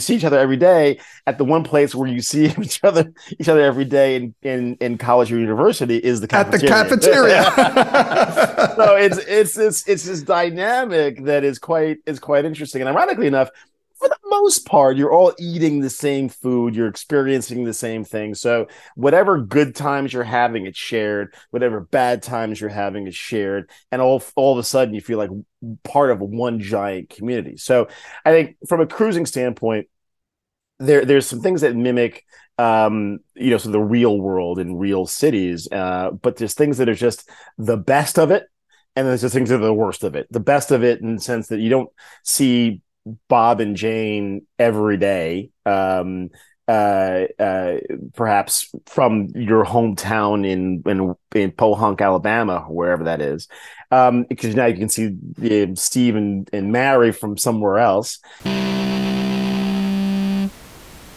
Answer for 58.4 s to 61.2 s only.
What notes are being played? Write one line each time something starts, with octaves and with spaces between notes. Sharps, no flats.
G3 E4